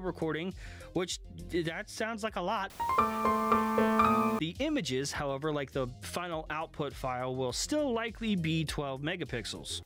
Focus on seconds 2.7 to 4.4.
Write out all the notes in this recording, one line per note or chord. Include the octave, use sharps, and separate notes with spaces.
A#5
C6
A3 D6
A3 C6
A3 D6
A3
D6
A#2 D#6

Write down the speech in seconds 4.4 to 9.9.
The images, however, like the final output file, will still likely be 12 megapixels.